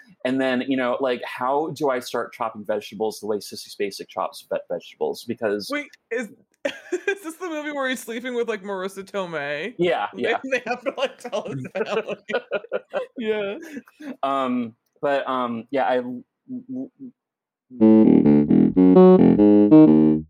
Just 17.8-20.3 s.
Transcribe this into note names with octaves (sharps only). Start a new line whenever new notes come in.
A2
D#1
D2
E1
F#2
F#3
F1
G#2
D#3
D#2